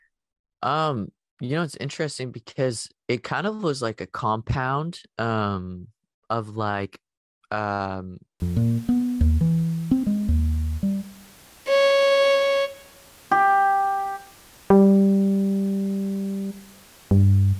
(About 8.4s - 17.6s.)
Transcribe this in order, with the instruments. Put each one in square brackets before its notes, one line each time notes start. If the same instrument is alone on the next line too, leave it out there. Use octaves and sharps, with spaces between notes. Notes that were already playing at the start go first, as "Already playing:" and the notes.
[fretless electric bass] F2
A#2
B3
D#2
E3
C4
G#3
D#2
G3
[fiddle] C#5
[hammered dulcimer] G4
[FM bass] G3
G2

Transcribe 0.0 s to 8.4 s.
Um, you know, it's interesting because it kind of was like a compound um of like um